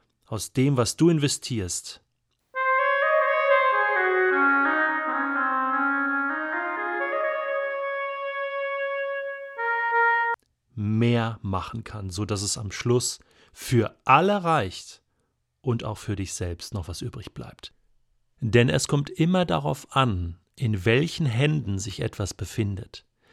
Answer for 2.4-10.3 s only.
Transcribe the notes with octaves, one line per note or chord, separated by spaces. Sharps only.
C5
C#5
D#5
C5
C#5
C5
G#4
F#4
C#4
D#4
C4
C#4
C4
C#4
C#4
D#4
F4
G#4
C#5
D#5
C#5
C#5
A#4
A#4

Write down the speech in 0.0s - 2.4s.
aus dem, was du investierst,